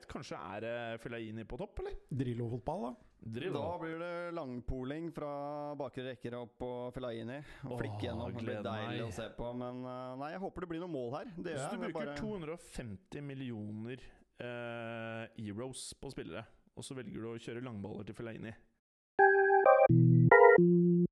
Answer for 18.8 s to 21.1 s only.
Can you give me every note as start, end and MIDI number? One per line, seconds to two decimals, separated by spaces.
19.19 19.64 67
19.19 19.64 79
19.19 19.64 80
19.66 19.86 72
19.66 19.86 73
19.66 19.86 75
19.66 19.86 79
19.66 19.86 86
19.89 20.29 47
19.89 20.29 52
20.32 20.56 68
20.32 20.56 70
20.32 20.56 71
20.32 20.56 77
20.32 20.56 82
20.32 20.56 83
20.58 21.05 53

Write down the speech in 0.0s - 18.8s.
Kanskje er det Fellaini på topp, eller? Drillo-fotball, da. Drillo. Da blir det langpoling fra bakre rekker opp på Fellaini. Og Åh, flikke gjennom. Det blir deilig meg. å se på. Men eh, nei, jeg håper det blir noe mål her. Det Hvis gjør du jeg. Det er bruker bare- 250 millioner eh, euros på spillere, og så velger du å kjøre langballer til Fellaini,